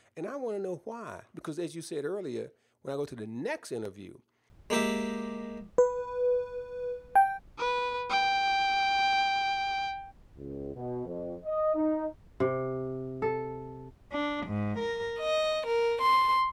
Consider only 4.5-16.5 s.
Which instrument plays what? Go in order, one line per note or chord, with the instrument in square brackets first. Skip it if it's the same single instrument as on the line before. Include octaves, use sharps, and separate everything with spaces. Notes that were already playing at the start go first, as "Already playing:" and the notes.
[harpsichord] G#3 A#3 G4 E5
[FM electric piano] B4
G5
[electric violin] B4
G5
[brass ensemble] C#2
B2
F2
D#5
D#4
[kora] C3
A4
[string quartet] D4
G#2
A#4
D#5
A#4
C6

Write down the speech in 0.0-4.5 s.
And I want to know why. Because as you said earlier, when I go to the next interview,